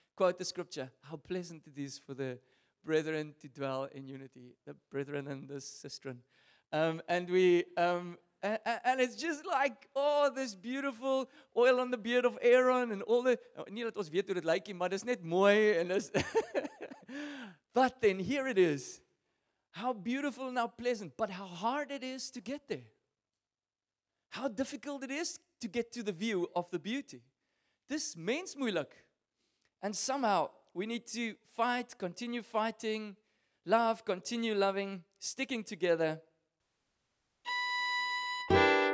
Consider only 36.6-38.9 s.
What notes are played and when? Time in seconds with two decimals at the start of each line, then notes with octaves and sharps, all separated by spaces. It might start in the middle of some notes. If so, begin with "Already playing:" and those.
37.46 B5
38.50 D4 E4 G4 A#4 B4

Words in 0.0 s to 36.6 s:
quote the scripture: "How pleasant it is for the brethren to dwell in unity." The brethren and the sistren, um, and we. Um, and, it's just like, oh, this beautiful oil on the beard of Aaron and all the. Oh, nie dat ons weet hoe dit lyk nie, maar dis net mooi en but then here it is. How beautiful and how pleasant, but how hard it is to get there. How difficult it is to get to the view of the beauty. This means moeilik. And somehow we need to fight, continue fighting, love, continue loving, sticking together,